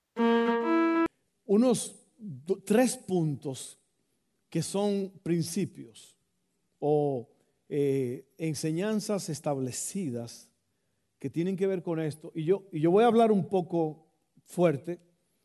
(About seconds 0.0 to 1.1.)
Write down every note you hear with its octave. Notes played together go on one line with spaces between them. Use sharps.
A#3
E4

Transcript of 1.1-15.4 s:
unos tres puntos que son principios o eh, enseñanzas establecidas que tienen que ver con esto. Y yo, y yo voy a hablar un poco fuerte